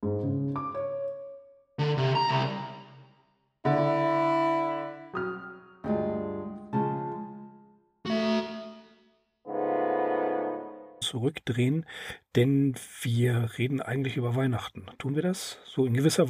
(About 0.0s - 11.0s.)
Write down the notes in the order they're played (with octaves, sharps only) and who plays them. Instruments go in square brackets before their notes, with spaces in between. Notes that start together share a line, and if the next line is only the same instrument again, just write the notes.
[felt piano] G#2
C#3
D6
C#5
[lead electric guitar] D3
C3
A#5
C2
[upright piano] D3 [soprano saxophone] E4
[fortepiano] F#3 D#6 F6
[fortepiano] D2 [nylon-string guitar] G2 G#3 F4
[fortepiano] C#3 [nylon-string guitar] F3 G#3 A5
[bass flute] A3 [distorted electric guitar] F#4 E5
[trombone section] G#2 C#3 F3 A3 B3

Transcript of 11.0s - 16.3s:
zurückdrehen, denn wir reden eigentlich über Weihnachten. Tun wir das? So in gewisser